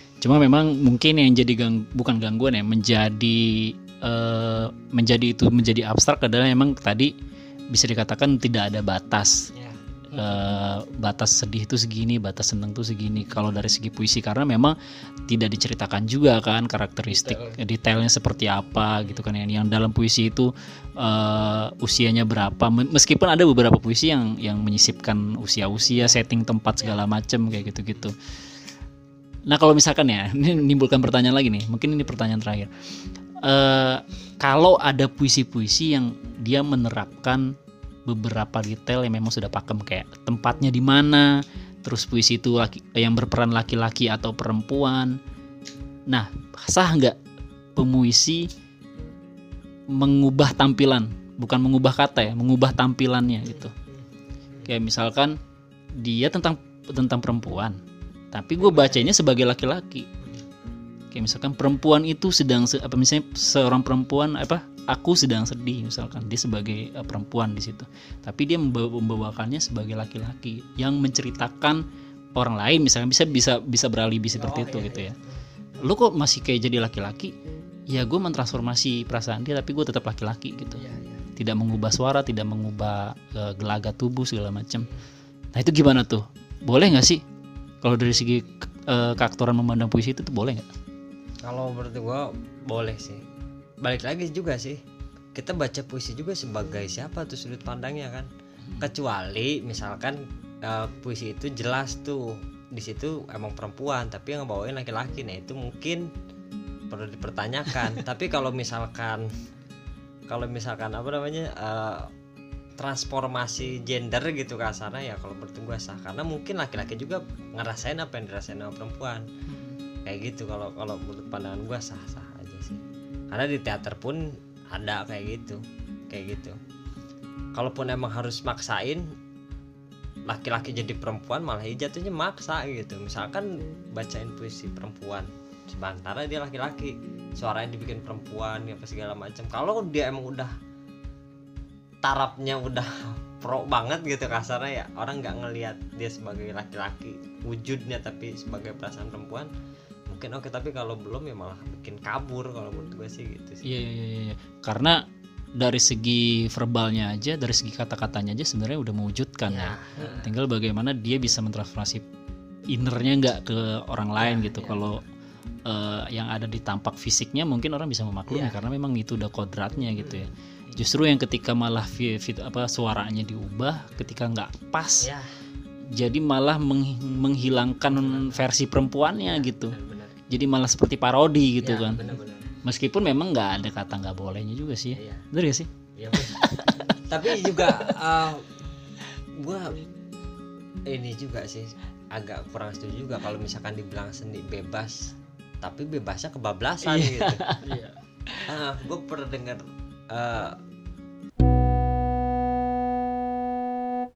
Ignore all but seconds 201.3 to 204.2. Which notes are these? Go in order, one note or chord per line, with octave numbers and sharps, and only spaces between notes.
B1 B3